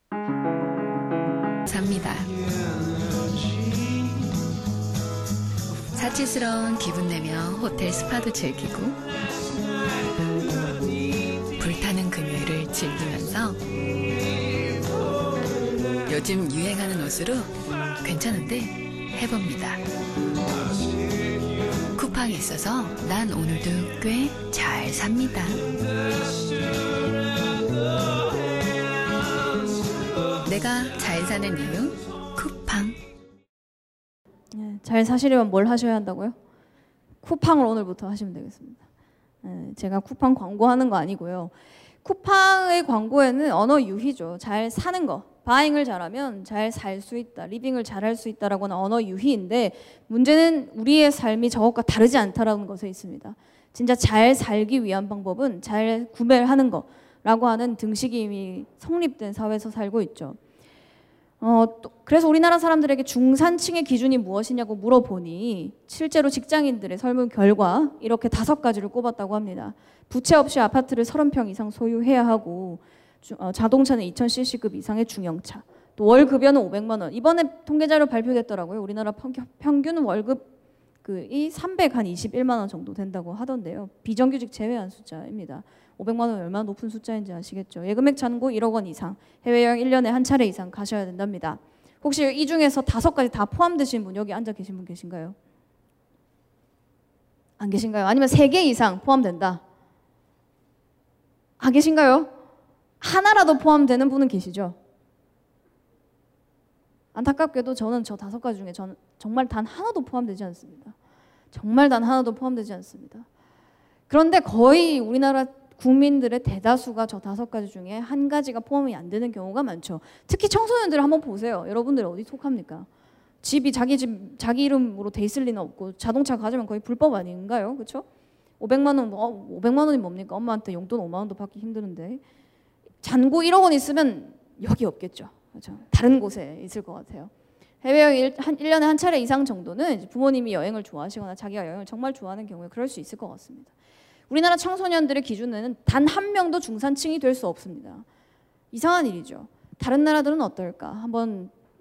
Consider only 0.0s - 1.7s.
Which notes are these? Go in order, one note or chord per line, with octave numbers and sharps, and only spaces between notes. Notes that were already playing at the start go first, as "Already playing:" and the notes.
G#3
C#3
E3
C#3
G#3
C#3
E3
C#3
G#3